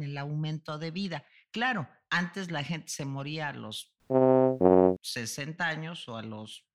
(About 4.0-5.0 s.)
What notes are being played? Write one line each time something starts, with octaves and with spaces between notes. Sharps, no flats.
C3
F#2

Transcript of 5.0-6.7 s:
60 años o a los